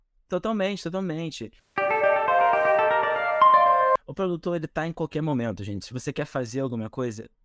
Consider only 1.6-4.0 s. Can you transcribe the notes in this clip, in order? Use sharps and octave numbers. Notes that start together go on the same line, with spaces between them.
G4 D5
A4
G4 D#5
A4 D#5
C5 F5
A#4
G4 D#5
G4
A4
A#4
D5 D#5
F5
D#5
C6
D5 F5
C5
D#5